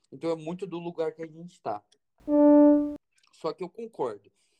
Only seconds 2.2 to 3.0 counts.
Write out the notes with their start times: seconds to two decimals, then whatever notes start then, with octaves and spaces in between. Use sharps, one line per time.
2.28 D4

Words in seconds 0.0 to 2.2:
Então é muito do lugar que a gente está.